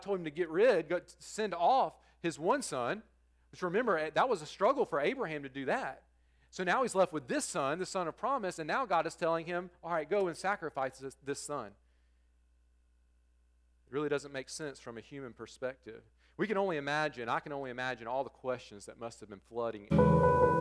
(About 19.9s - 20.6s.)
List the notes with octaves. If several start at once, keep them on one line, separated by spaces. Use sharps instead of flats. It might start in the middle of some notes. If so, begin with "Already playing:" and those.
Already playing: E2 C#3 G#3
B4
B4
B4